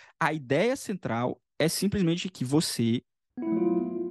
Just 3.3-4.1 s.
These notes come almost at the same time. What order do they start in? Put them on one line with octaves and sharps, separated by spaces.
B3 E4 A3 F#3 F4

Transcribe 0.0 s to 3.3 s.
A ideia central é simplesmente que você